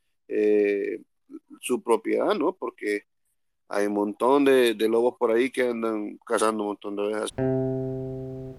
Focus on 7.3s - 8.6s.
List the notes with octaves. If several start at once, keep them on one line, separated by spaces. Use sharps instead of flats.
C3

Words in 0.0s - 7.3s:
eh, su propiedad, ¿no? Porque hay un montón de, lobos por ahí que andan cazando un montón de ovejas